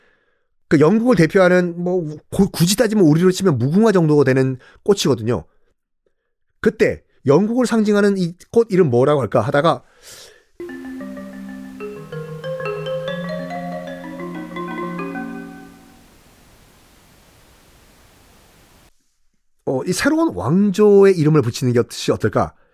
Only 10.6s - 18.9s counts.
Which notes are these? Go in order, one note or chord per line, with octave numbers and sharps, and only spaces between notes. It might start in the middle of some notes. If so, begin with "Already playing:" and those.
Already playing: F4
C4
C4
G3
G3
C4
C4
C4
G3 G#4
D#3
D#3 A#4
D#3
D#3 C5
D#3
G#4
D#3
C5
D#3
F3 C#5
F3 D#5
C4
F5
F3
F3 D#5
C4 C#5
C4 D#4
F3 F4
A#3 D#4
F3 F4
A#3 D#4
F3 F4
C#4 G4
A#3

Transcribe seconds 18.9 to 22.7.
어, 이 새로운 왕조의 이름을 붙이는 것이 어떨까